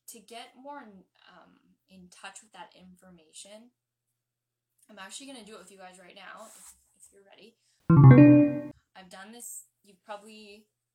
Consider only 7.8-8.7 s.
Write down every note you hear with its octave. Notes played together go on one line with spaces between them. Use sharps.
E3
C#3
C3
B3
D4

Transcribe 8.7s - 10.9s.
I've done this you've probably